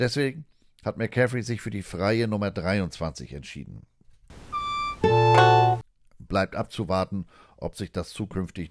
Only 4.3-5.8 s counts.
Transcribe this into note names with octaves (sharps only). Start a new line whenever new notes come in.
D6
A#2 A4 A5
C3 F#4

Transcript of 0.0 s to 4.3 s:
deswegen hat McCaffrey sich für die freie Nummer 23 entschieden